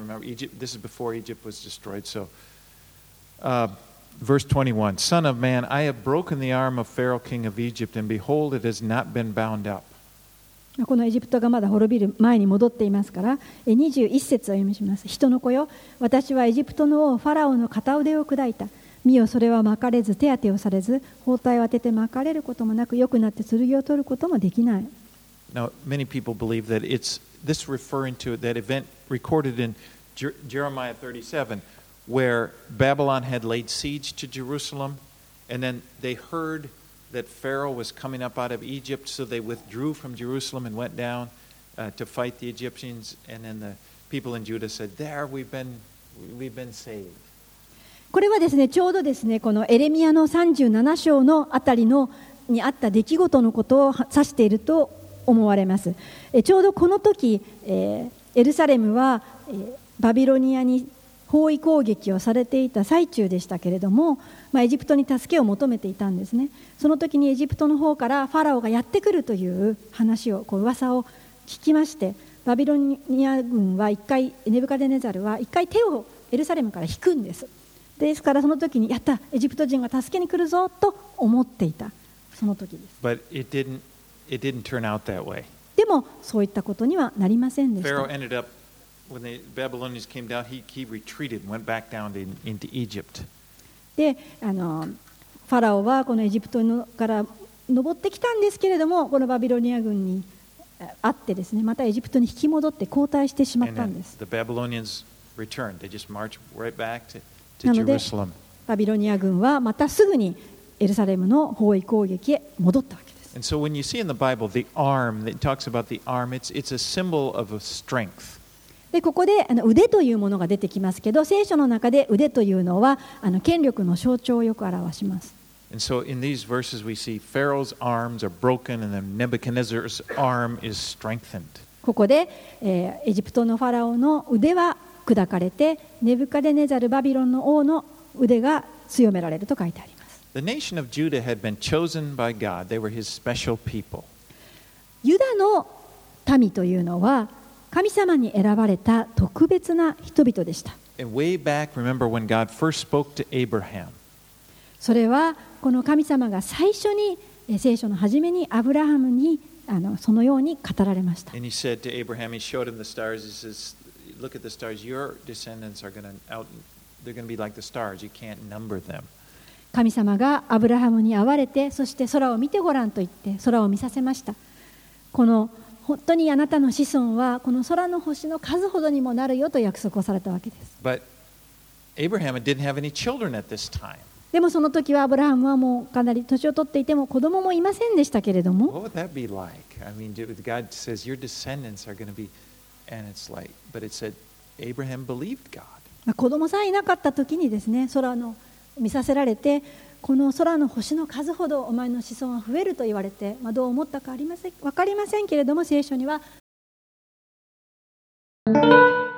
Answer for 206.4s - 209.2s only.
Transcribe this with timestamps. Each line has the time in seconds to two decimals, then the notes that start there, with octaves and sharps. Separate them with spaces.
208.47 A3
208.55 D4
208.63 A#4
208.71 B4